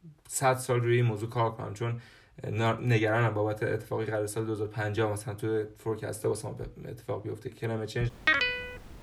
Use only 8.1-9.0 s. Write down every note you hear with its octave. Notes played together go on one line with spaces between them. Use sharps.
D#4
C#4
B4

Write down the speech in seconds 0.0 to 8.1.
100 سال روی این موضوع کار کنم چون نگرانم بابت اتفاقی قرار سال 2050 مثلا تو فورکسته واسه ما اتفاق بیفته کلمه چنج